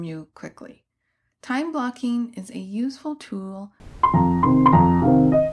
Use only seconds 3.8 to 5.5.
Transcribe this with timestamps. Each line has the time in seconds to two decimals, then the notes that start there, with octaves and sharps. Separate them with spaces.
4.03 C6
4.14 F2 A#5
4.43 C3 D#3 C4 C6
4.66 C6
4.73 F2 A#5
5.02 C3 D#3 C4 F5
5.32 D#5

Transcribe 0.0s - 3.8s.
you quickly. Time blocking is a useful tool